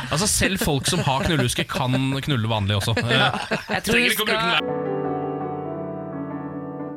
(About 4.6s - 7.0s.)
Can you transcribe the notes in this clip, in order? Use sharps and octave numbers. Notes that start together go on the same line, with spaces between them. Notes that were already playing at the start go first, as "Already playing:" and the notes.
Already playing: F#2 F#3 B3 C#4 A4
D3 D4
G4
F#2 F#4
G4
F#2 F#4
E4
F#3
D3 C#4
D4
F#2 C#4
D4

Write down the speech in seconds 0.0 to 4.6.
Altså Selv folk som har knullehuske, kan knulle vanlig også. Eh, Jeg tror, hun skal,